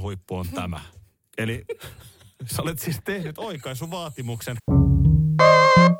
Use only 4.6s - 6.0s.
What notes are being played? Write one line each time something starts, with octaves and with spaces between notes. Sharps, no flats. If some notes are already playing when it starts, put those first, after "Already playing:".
C2 F2 C#3
D#3
C5 D5 D#5 C#6
F3